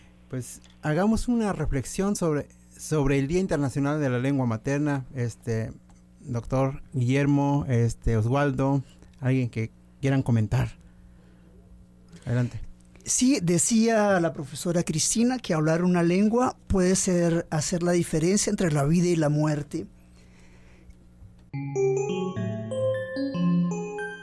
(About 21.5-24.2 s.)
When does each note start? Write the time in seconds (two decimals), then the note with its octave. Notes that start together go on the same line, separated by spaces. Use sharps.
21.54 C#3
21.76 G4
21.97 G#4
22.09 F#3
22.36 A2
22.71 C5
22.94 A6
23.16 C#4
23.34 F3
23.71 G#4
23.98 G6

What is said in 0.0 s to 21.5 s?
Pues hagamos una reflexión sobre, sobre el Día Internacional de la Lengua Materna. Este, doctor Guillermo, este, Oswaldo, alguien que quieran comentar. Adelante. Sí, decía la profesora Cristina que hablar una lengua puede ser hacer la diferencia entre la vida y la muerte.